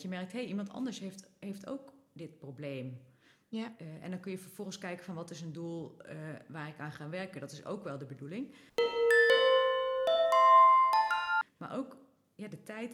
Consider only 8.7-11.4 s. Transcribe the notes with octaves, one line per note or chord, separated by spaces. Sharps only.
A#4
A6
C5
E5
C6
A5
F6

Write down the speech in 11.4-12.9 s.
Maar ook ja, de tijd